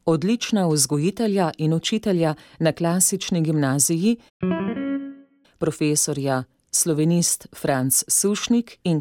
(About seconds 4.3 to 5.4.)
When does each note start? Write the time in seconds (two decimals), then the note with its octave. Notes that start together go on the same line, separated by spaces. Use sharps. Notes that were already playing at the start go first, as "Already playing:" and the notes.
4.43 F#3
4.51 E4
4.59 G3
4.68 A#3
4.76 C#4